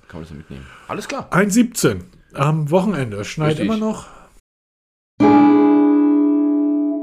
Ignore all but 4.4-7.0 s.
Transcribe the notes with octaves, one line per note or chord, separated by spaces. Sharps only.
D4 E4 G#4